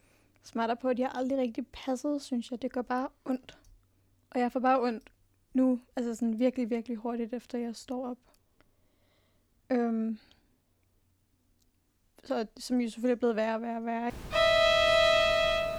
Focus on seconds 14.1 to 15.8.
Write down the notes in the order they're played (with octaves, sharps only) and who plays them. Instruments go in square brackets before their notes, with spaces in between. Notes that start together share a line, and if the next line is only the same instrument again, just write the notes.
[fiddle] D#5 E5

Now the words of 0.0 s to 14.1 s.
smerter på, de har aldrig rigtig passet, synes jeg. Det gør bare ondt. Og jeg får bare ondt nu, altså sådan virkelig, virkelig hurtigt, efter jeg står op. Øhm, så, som jo selvfølgelig er blevet værre og værre og værre.